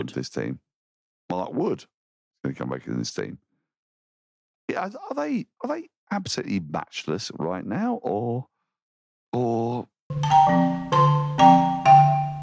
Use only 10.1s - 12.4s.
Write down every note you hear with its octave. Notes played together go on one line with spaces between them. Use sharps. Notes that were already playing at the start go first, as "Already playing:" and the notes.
Already playing: D3
A5
G5 A#5
F3 C4
D3 A5 C6
F3 C4 G5 A#5
D3 E5 G5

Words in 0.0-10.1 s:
into this team. Mark Wood is going to come back into this team. Yeah, are, are they are they absolutely matchless right now, or or